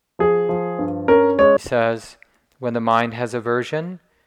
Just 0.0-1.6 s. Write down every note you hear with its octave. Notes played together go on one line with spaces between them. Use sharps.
F3 G#4
F3
G2
C#4 A#4
G#3 C#5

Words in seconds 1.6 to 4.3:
says, when the mind has aversion,